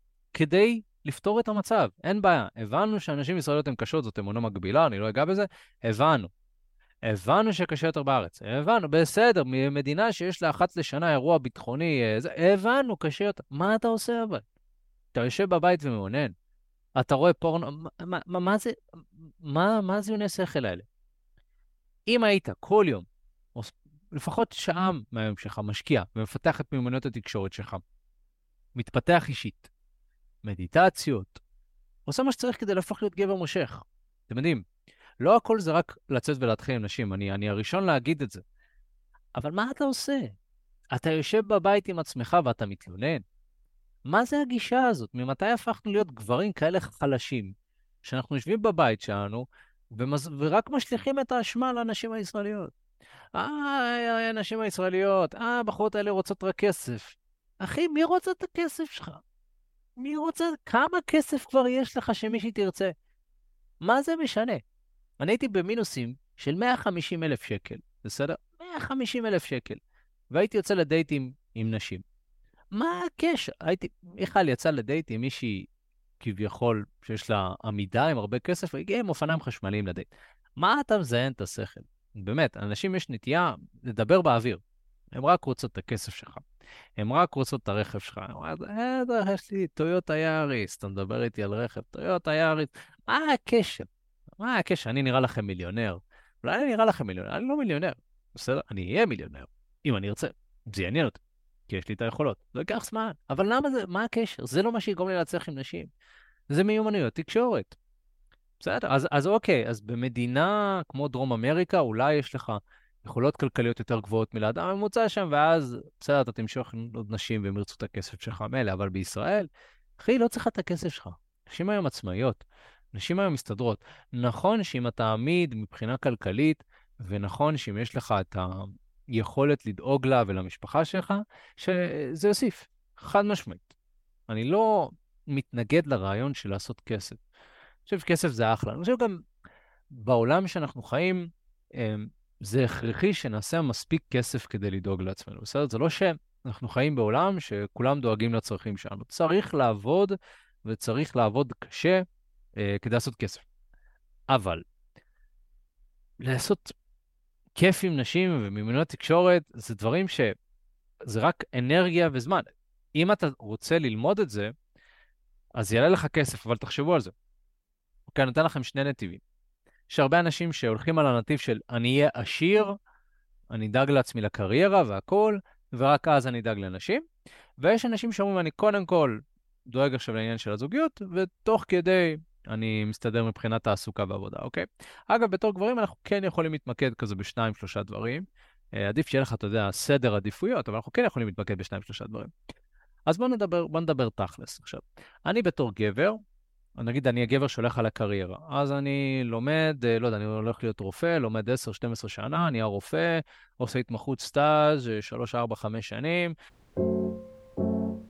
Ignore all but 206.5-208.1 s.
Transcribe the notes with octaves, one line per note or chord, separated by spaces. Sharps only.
F#2 F#3 A3 C5
F#2 F#3 A3 C5